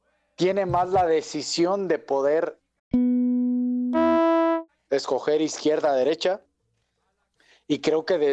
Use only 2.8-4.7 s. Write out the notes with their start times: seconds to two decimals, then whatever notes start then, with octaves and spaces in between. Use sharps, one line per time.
2.94 B3
3.94 E4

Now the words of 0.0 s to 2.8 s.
tiene más la decisión de poder